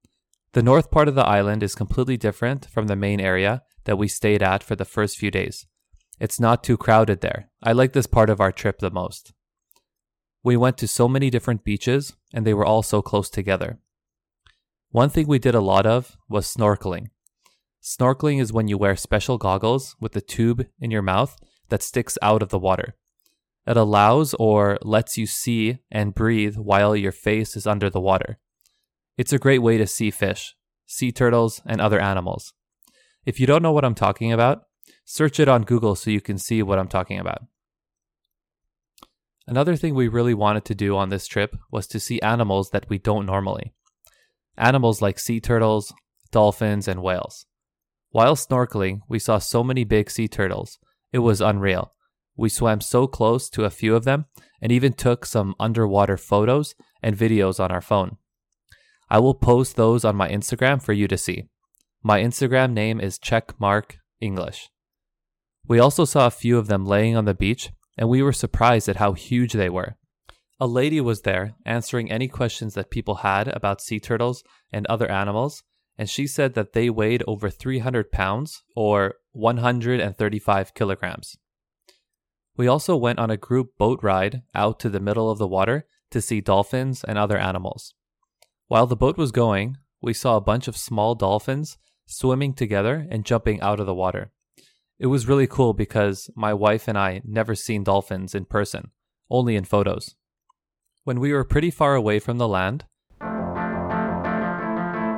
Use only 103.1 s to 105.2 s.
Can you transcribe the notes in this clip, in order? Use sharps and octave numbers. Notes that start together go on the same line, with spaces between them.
C3 F3 A3 D4
F2
C3 F3 A3 D4
F2
C3 F3 A3 D4
F2
C3 F3 A3 D4
F3
A3 E4
F3
A3 E4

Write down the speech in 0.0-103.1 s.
The north part of the island is completely different from the main area that we stayed at for the first few days. It's not too crowded there. I like this part of our trip the most. We went to so many different beaches, and they were all so close together. One thing we did a lot of was snorkeling. Snorkeling is when you wear special goggles with a tube in your mouth that sticks out of the water. It allows or lets you see and breathe while your face is under the water. It's a great way to see fish, sea turtles, and other animals. If you don't know what I'm talking about, search it on Google so you can see what I'm talking about. Another thing we really wanted to do on this trip was to see animals that we don't normally. Animals like sea turtles, dolphins, and whales. While snorkeling, we saw so many big sea turtles. It was unreal. We swam so close to a few of them and even took some underwater photos and videos on our phone. I will post those on my Instagram for you to see. My Instagram name is checkmark English. We also saw a few of them laying on the beach and we were surprised at how huge they were. A lady was there answering any questions that people had about sea turtles and other animals, and she said that they weighed over 300 pounds or 135 kilograms. We also went on a group boat ride out to the middle of the water to see dolphins and other animals. While the boat was going, we saw a bunch of small dolphins swimming together and jumping out of the water. It was really cool because my wife and I never seen dolphins in person, only in photos. When we were pretty far away from the land,